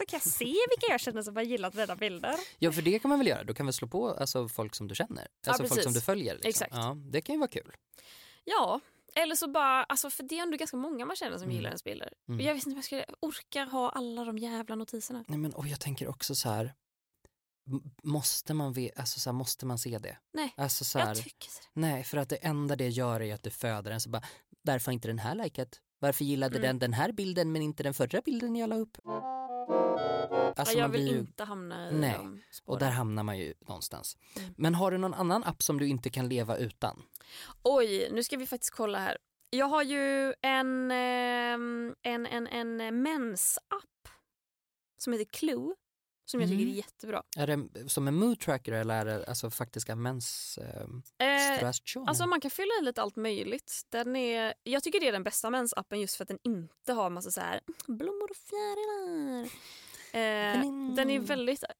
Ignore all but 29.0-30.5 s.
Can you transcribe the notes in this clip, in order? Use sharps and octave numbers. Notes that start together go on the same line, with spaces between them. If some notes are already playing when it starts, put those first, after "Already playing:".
C#3 A3 F4
C4
B3
F3 F#3 A#3 D#4 E4
F#2 B2 D3 E5 F#5
G#2 C3 C#4 F#4 A#4 F5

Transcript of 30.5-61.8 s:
Alltså, jag man vill ju, inte hamna i Nej, de och spåren. där hamnar man ju någonstans. Mm. Men har du någon annan app som du inte kan leva utan? Oj, nu ska vi faktiskt kolla här. Jag har ju en, ehm, en, en, en mensapp som heter Clue. Som jag tycker Mm. är jättebra. Är det som en mood tracker eller är det alltså faktiska mens eh, Eh, stresstion? alltså man kan fylla i lite allt möjligt. Den är, jag tycker det är den bästa mensappen just för att den inte har massa så här blommor och fjärilar. Eh, den är väldigt